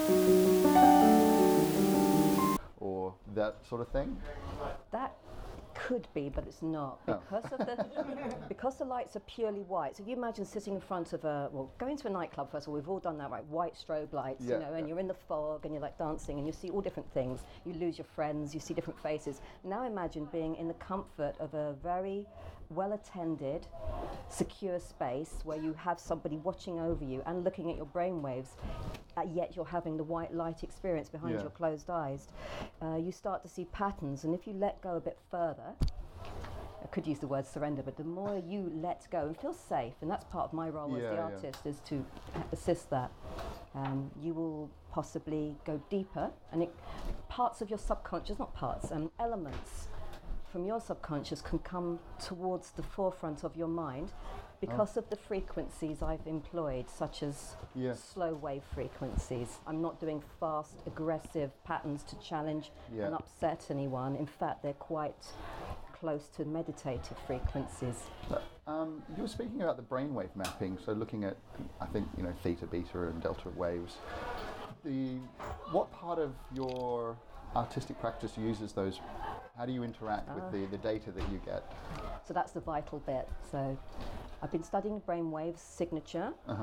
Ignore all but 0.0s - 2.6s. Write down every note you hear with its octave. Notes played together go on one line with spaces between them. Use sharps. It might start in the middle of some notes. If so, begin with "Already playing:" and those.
Already playing: D#4
F#3
F#3
F#3
D4
F#5
D4 G5
A3
A3
F#3
D#3
G3
D4
D#3
D#3
C6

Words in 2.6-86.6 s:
or that sort of thing. That could be, but it's not Oh. because of the because the lights are purely white. So if you imagine sitting in front of a well, going to a nightclub first of all. We've all done that, right? White strobe lights, Yeah, you know, and yeah. you're in the fog and you're like dancing and you see all different things. You lose your friends, you see different faces. Now imagine being in the comfort of a very well attended, secure space where you have somebody watching over you and looking at your brainwaves, uh, yet you're having the white light experience behind Yeah. your closed eyes. Uh, you start to see patterns, and if you let go a bit further, I could use the word surrender, but the more you let go and feel safe, and that's part of my role as Yeah, the yeah. artist, is to assist that. Um, you will possibly go deeper, and it, parts of your subconscious, not parts, um, elements from your subconscious can come towards the forefront of your mind because of the frequencies I've employed, such as slow wave frequencies. I'm not doing fast, aggressive patterns to challenge Yeah. and upset anyone. In fact, they're quite close to meditative frequencies. Um, you were speaking about the brainwave mapping, so looking at, I think, you know, theta, beta, and delta waves. The what part of your artistic practice uses those? How do you interact with the, the data that you get? So that's the vital bit. So I've been studying brainwaves signature Uh-huh.